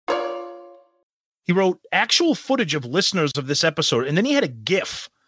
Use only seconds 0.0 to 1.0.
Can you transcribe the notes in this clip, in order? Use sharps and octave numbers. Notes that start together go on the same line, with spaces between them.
F4 C#5 D5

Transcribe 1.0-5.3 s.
He wrote actual footage of listeners of this episode, and then he had a GIF